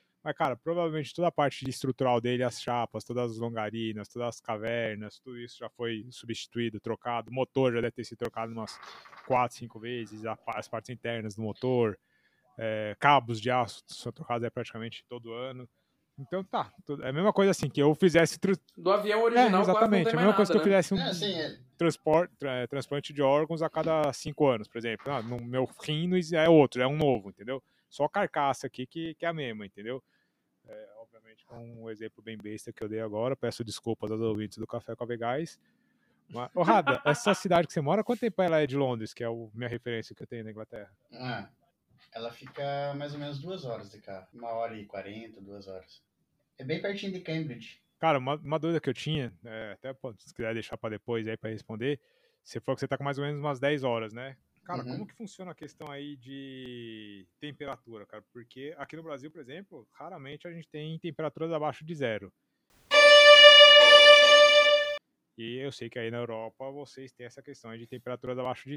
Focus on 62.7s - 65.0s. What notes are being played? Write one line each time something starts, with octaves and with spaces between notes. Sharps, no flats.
D5
D5
D5